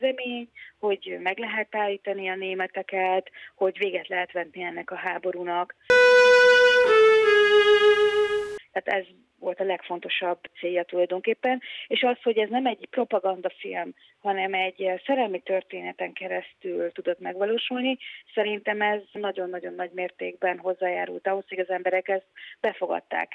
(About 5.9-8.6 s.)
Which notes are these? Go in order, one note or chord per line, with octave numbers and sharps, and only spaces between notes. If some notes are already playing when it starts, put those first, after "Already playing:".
Already playing: B4
A4
G#4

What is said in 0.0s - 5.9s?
remény, hogy meg lehet állítani a németeket, hogy véget lehet venni ennek a háborúnak.